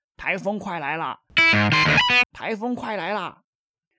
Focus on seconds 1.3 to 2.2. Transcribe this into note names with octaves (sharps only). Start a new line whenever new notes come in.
E4
G#2
D#3 C6
D#2 D3
G#5 B5
B3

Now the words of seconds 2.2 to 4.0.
台风快来了！”